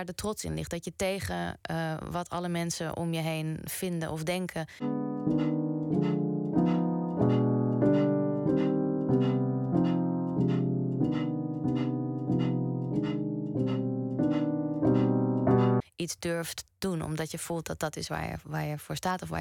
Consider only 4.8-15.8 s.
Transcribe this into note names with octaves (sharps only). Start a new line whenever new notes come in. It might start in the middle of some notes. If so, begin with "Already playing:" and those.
Already playing: D3 G#3 B3 D4
D#3 B3 D4
D3 F3 G#3
F3 B3 D#4
B2 G#3 D4
D3 G3 D4
D#3 G3 C4
C3 G3 B3
F3 C4 D#4
C3 F3 G#3 D4
D#3 B3 D4
C3 D#3 B3 D4
C3 F3 B3 D#4
D#3 G#3 D4
B2 G3 C4
D#3 B3 D4
B2 G3 C4 D#4
B2 G3 B3